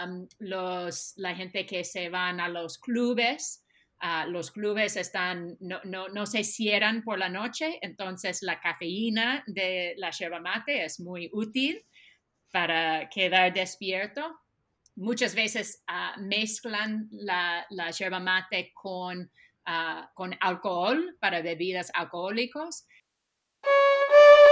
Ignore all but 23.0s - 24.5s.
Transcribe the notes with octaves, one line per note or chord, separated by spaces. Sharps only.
C#5
D5